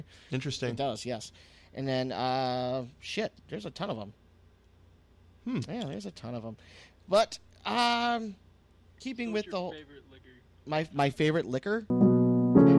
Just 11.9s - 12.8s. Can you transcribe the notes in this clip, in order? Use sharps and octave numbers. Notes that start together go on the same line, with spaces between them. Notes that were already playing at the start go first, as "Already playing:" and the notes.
Already playing: B2 F#3 B3
B2 F#3 B3
C#3 F3 A3 C#4